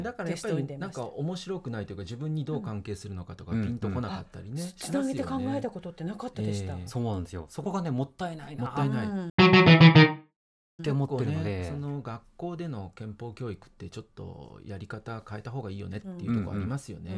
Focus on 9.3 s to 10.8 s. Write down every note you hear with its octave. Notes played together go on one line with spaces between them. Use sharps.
F#3
F#3
E3
E3
D#3